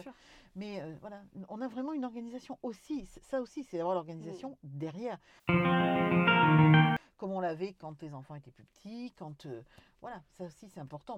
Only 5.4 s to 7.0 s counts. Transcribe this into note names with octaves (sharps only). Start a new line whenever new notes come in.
F3
C4
G#3
F3
F3
A#3 A#4
D#3
D#3
A#3 G5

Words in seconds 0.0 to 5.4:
sûr. Mais euh, voilà, on a vraiment une organisation aussi. Ça aussi, c'est d'avoir l'organisation derrière,